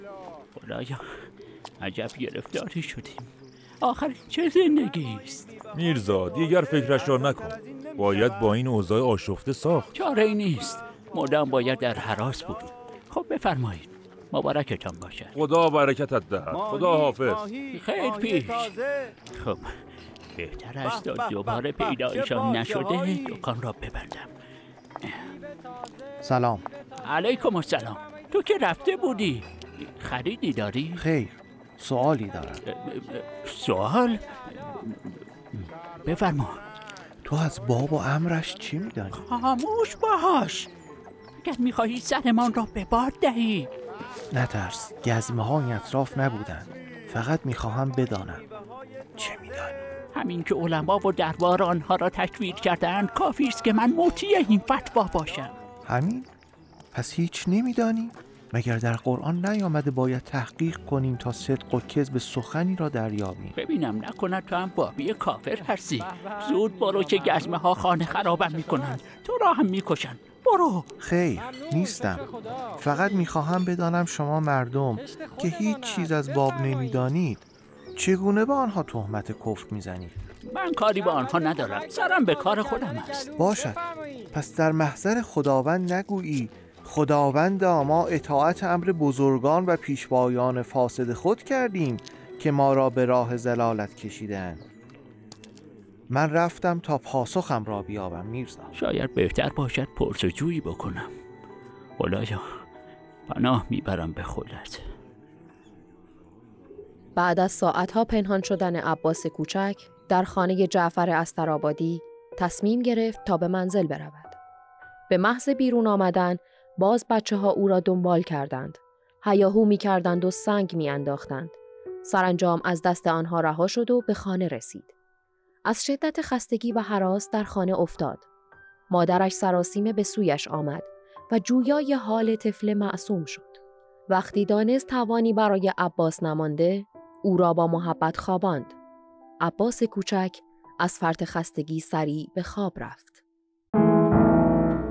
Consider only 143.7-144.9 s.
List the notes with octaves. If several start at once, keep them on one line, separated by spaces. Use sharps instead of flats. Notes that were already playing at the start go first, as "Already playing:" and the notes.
E3 G#3 A3
B1 E2 E3 A3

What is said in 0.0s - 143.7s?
خدایا عجب گرفتاری شدیم. آخر چه زندگی است؟ میرزا دیگر فکرش را نکن. باید با این اوضاع آشفته ساخت. چاره ای نیست. مدام باید در حراس بود. خب بفرمایید. مبارکتان باشد. خدا برکتت دهد. خدا حافظ. خیر پیش. خب. بهتر است تا دوباره پیدایشان نشده دکان را ببندم. سلام. علیکم السلام. تو که رفته بودی؟ خریدی داری؟ خیر سوالی دارم. سوال؟ بفرما. تو از باب و امرش چی میدانی؟ خاموش باش. اگر می‌خواهی سرمان را به باد دهی. نترس گزمه های اطراف نبودند. فقط می‌خواهم بدانم چه میدانی؟ همین که علما و دربار آنها را تکویر کردند کافی است که من مطیع این فتوا باشم همین؟ پس هیچ نمیدانی؟ مگر در قرآن نیامده باید تحقیق کنیم تا صدق و کذب سخنی را دریابیم ببینم نکند تو هم بابی کافر هستی زود برو که گزمه ها خانه خرابم می‌کنند تو را هم می‌کشند برو. خیر نیستم. فقط می‌خواهم بدانم شما مردم که هیچ چیز از باب نمی‌دانید. چگونه به آنها تهمت کفر می‌زنید؟ من کاری با آنها ندارم. سرم به کار خودم است. باشد. پس در محضر خداوند نگویی. خداوند ما اطاعت امر بزرگان و پیشوایان فاسد خود کردیم که ما را به راه زلالت کشیدند من رفتم تا پاسخم را بیابم میرزا شاید بهتر باشد پرسجویی بکنم خدایا پناه می‌برم به خودت بعد از ساعتها پنهان شدن عباس کوچک در خانه جعفر استرابادی تصمیم گرفت تا به منزل برود. به محض بیرون آمدن باز بچه ها او را دنبال کردند. هیاهو می کردند و سنگ می انداختند. سرانجام از دست آنها رها شد و به خانه رسید. از شدت خستگی و حراس در خانه افتاد. مادرش سراسیمه به سویش آمد و جویای حال طفل معصوم شد. وقتی دانست توانی برای عباس نمانده، او را با محبت خواباند. عباس کوچک از فرط خستگی سریع به خواب رفت.